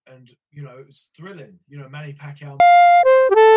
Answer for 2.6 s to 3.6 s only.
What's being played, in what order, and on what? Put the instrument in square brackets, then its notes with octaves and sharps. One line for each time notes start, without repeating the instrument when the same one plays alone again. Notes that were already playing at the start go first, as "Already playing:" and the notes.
Already playing: [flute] F5
C5
G4
A4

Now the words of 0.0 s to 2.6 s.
and you know it was thrilling. You know Manny Pacquiao